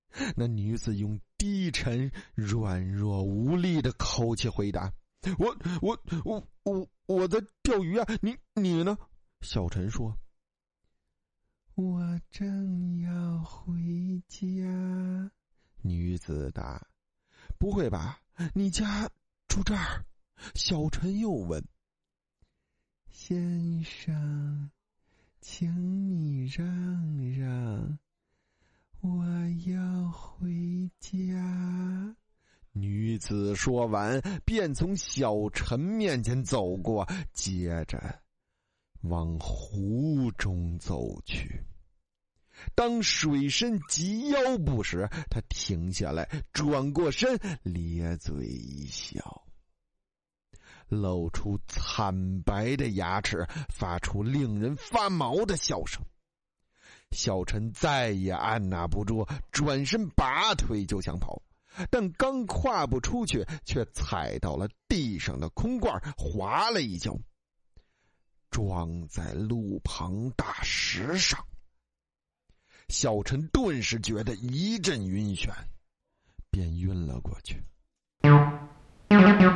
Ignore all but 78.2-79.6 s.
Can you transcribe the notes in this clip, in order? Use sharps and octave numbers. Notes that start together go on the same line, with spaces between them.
D3
G#3
F#3
G#3
F#3